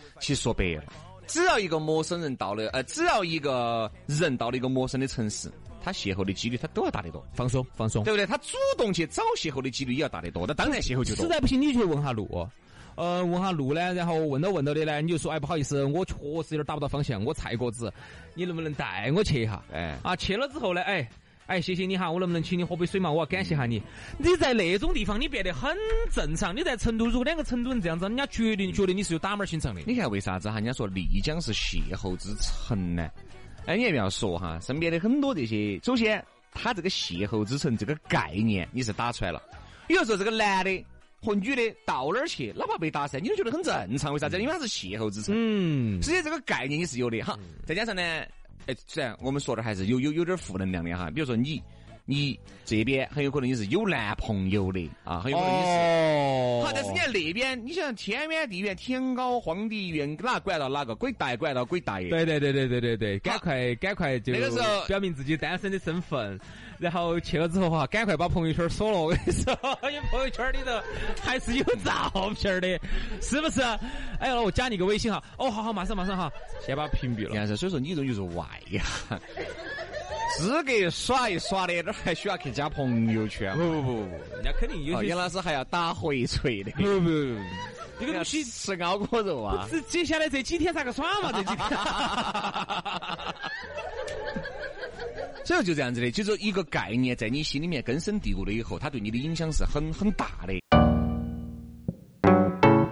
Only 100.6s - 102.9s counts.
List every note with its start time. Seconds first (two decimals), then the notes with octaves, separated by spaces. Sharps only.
100.72 A#1 D#2 D5 F#5
102.24 G2 F#3
102.63 A2 C#3 C#4 A4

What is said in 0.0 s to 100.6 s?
其实说白了，只要一个陌生人到了，呃，只要一个人到了一个陌生的城市，他邂逅的几率他都要大得多，放松，放松。对不对？他主动去找邂逅的几率也要大得多，那当然邂逅就多。实在不行，你就去问下路。呃，问下路呢，然后问到问到的呢，你就说，哎，不好意思，我确实有点打不到方向，我菜果子，你能不能带我去一下？哎啊，去了之后呢，哎。哎，谢谢你哈，我能不能请你喝杯水嘛？我要感谢下你。你在那种地方，你变得很正常。你在成都，如果两个成都人这样子，人家绝对觉得你是有打门儿心肠的。你看为啥子哈？人家说丽江是邂逅之城呢？哎，你也不要说哈，身边的很多这些，首先他这个邂逅之城这个概念你是打出来了。比如说这个男的和女的到哪儿去，哪怕被搭讪，你都觉得很正常。为啥子？因为它是邂逅之城。嗯，实际这个概念也是有的哈，再加上呢，哎，虽然我们说的还是有有有点负能量的哈，比如说你你这边很有可能你是有男朋友的啊，很有可能你是。哦好，但是你看那边，你想天远地远，天高皇帝远，哪管到哪个？鬼大爷管到鬼大爷。对对对对对对对，赶快赶快就那个时候表明自己单身的身份，然后去了之后哈，赶快把朋友圈锁了。我跟你说，因为朋友圈里头还是有照片的，是不是？哎呀，我加你个微信哈。哦，好好，马上马上哈，先把屏蔽了。所以说你这种就是外呀，资格耍一耍的，那还需要去加朋友圈吗？不不不不，人家肯定有哦，些杨老师还要打回锤的。不不不，这个东西吃熬锅肉啊。这接下来这几天咋个耍嘛？这几天。所以就这样子的，就是一个概念在你心里面根深蒂固了以后，它对你的影响是很很大的。